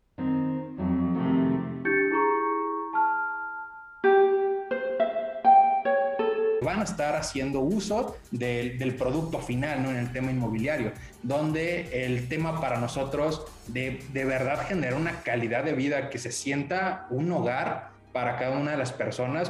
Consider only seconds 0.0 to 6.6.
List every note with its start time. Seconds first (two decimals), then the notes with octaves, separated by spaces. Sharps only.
0.18 D#3 C4
0.78 F2 F#3 A3
1.15 C3 D#3 A3 F#4
1.85 D4 E4 G4 G6 A6 C#7
2.11 E4 G#4 A#5 C#6
2.93 A5 F6
4.04 G4
4.71 C5
5.00 E5
5.45 G5
5.85 C#5
6.19 A4